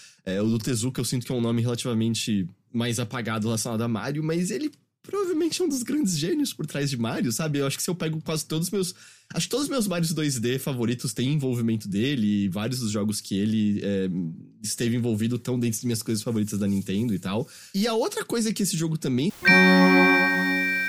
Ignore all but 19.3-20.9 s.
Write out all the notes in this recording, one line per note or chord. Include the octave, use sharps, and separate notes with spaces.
F#3 C#4 G6 A#6 D7